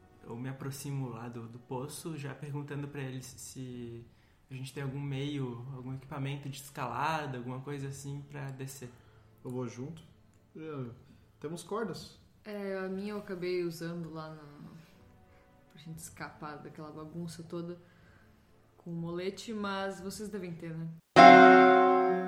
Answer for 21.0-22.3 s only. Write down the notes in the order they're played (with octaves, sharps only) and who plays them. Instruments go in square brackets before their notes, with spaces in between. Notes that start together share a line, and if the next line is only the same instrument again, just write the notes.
[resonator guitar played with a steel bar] F#3 C4 F5